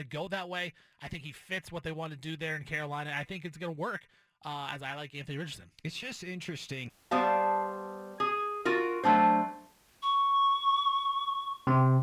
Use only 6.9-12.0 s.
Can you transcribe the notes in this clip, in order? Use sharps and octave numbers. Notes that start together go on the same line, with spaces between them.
G3 B3 C5 F5 A5
G#4
F4 F#4 A#4
F#3 A3 D4 C5
C#6
C3 C4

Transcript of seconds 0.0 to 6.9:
go that way. I think he fits what they want to do there in Carolina. I think it's going to work uh, as I like Anthony Richardson. It's just interesting